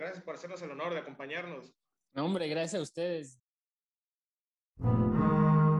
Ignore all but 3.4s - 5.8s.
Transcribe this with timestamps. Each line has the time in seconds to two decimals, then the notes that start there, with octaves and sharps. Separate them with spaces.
4.80 F1 F2 A#2 B3
5.11 D#3 G#3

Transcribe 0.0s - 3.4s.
Gracias por hacernos el honor de acompañarnos. No, hombre, gracias a ustedes.